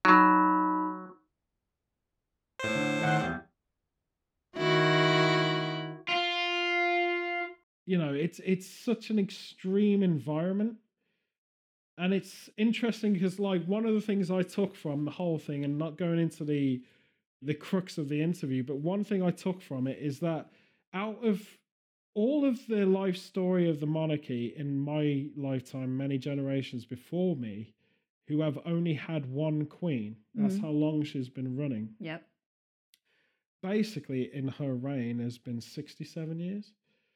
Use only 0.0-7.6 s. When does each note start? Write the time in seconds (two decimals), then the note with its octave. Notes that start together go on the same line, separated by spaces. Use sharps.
0.05 F#3 D#4 B5
2.59 A2 C5
2.75 D3
3.01 D#3 F#5
3.21 E2 G3
4.57 D#3 E4 F#4
6.09 F4